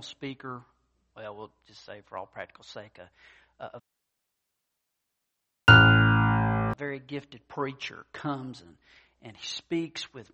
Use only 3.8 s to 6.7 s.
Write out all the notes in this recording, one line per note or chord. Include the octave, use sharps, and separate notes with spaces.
A1 F6 F#6 F7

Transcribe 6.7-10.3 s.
very gifted preacher comes and, and he speaks with,